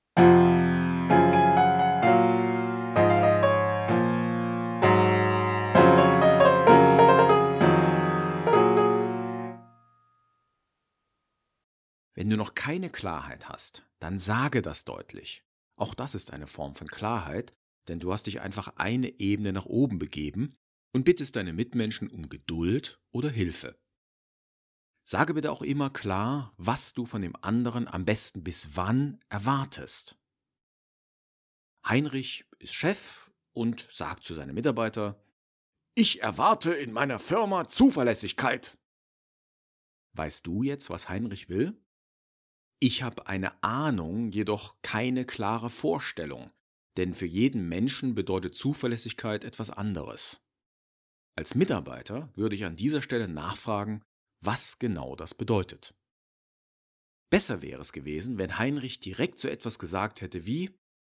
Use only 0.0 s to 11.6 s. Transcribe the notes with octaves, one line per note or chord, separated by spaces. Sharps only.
F2 C3 F3 F#5
F#2 C#3 F3 G#5
G#5
F#5
F#5
A#2 F#3 F5
G#2 F3 D#5
F5
D#5
C#5
A#2 F3
G#2 F#3
F2 C#3 F#3 C5
C#5
D#5
C#5
C5
F2 C#3 F#3 A#4
A#4
C5
A#4
G#4
F2 D#3 F#3
A#4
A#2 F#3 G#4
G#4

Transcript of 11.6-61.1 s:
Wenn du noch keine Klarheit hast, dann sage das deutlich. Auch das ist eine Form von Klarheit, denn du hast dich einfach eine Ebene nach oben begeben und bittest deine Mitmenschen um Geduld oder Hilfe. Sage bitte auch immer klar, was du von dem anderen am besten bis wann erwartest. Heinrich ist Chef und sagt zu seinem Mitarbeiter, ich erwarte in meiner Firma Zuverlässigkeit. Weißt du jetzt, was Heinrich will? Ich habe eine Ahnung, jedoch keine klare Vorstellung, denn für jeden Menschen bedeutet Zuverlässigkeit etwas anderes. Als Mitarbeiter würde ich an dieser Stelle nachfragen, was genau das bedeutet. Besser wäre es gewesen, wenn Heinrich direkt so etwas gesagt hätte wie